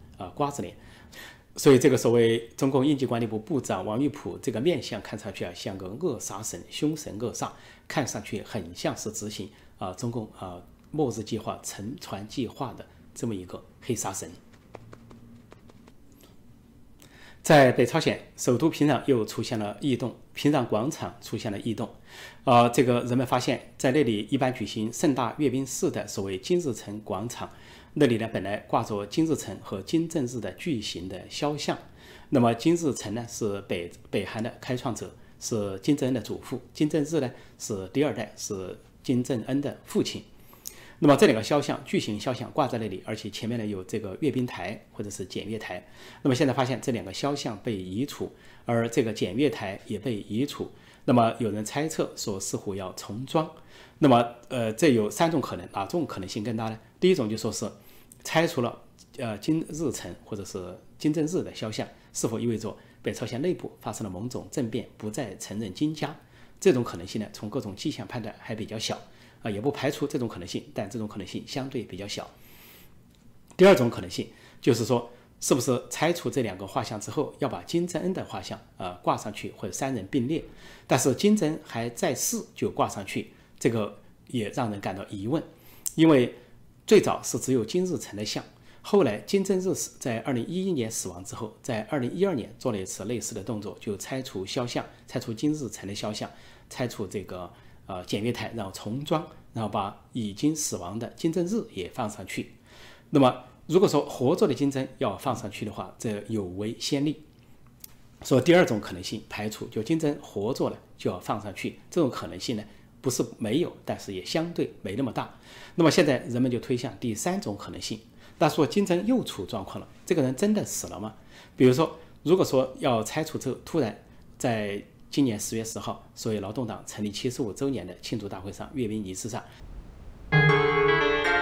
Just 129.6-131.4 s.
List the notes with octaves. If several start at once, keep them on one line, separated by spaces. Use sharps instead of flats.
D3 D#3 G#4
D3 G#4 A4 C#6
E4
D4
F3 F5 F6 A#6